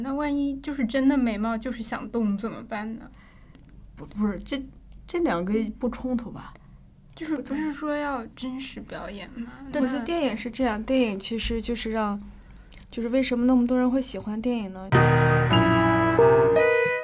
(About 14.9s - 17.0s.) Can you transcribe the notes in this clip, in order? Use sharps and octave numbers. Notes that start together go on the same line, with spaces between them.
E1 B2 D#3
A#1 F#2 E4 F7
C3 A#4
B4 D#5